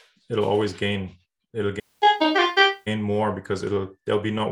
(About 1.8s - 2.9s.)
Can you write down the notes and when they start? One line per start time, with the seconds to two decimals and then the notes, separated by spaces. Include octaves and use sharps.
2.03 G#4
2.21 D#4
2.35 G4
2.39 F4
2.57 G4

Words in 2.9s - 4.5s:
gain more because it'll there'll be not